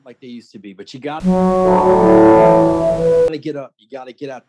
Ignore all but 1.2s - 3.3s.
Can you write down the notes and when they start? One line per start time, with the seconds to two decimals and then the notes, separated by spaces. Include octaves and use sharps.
1.23 F#3
1.65 D2 A2
2.03 E4
2.35 E3
2.97 B4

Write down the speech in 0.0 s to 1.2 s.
like they used to be but you got